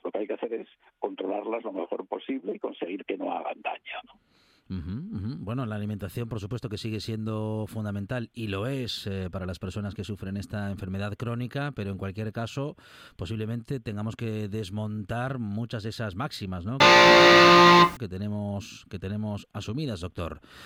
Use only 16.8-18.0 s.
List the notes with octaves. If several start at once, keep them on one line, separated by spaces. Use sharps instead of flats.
F3 D4